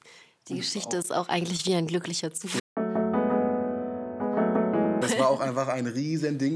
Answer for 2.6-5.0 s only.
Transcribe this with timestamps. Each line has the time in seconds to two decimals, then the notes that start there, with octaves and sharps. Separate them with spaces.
2.77 F#3 A3
2.95 F#3 A3
3.13 G#3 B3
3.30 G#3 B3
4.20 G#3 B3
4.33 G#3
4.37 F#3 A3
4.55 F#3 A3
4.73 E3 G#3
4.84 F#3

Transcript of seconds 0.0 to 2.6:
Die Geschichte ist auch eigentlich wie ein glücklicher Zufall.